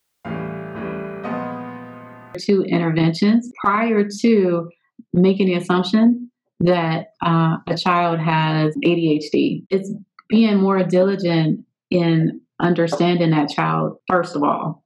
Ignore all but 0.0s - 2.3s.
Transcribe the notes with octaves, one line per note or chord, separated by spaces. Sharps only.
A1 A2 E3 G3 F5
A1 A2 E3 G3
A#2 F3 G#3 B3 D#5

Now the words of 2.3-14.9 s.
two interventions, prior to making the assumption that uh, a child has ADHD. It's being more diligent in understanding that child, first of all.